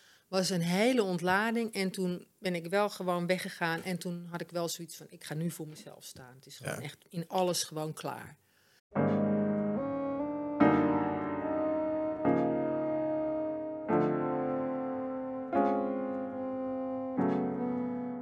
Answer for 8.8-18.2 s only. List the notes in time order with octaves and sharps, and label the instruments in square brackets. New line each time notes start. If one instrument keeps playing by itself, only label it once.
[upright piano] G#2 D#3 G3 A#3 C#4 [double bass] G#3
[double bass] C#4
D4
[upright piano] F#2 D3 G3 A#3 D#4
[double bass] D#4
[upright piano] C#3 F3 A#3 [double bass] D#4
[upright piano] D3 F3 A3 [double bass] C4
[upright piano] G#3 C#4 F4 [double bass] C4
[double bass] C4
[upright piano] C#3 F#3 A3 [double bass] B3
[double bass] B3